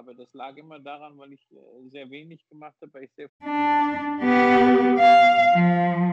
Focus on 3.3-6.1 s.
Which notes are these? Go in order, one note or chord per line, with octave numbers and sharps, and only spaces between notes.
D4
B3 G4
F5
F3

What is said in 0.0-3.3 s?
Aber das lag immer daran, weil ich äh, sehr wenig gemacht habe, weil ich sehr